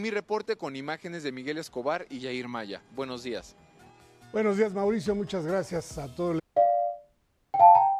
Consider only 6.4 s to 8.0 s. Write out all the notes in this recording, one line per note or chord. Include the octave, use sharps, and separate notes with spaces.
D5 F5
G5
F5 A5
G5 A#5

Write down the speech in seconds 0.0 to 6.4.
mi reporte con imágenes de Miguel Escobar y Yair Maya. Buenos días. Buenos días Mauricio, muchas gracias a todo el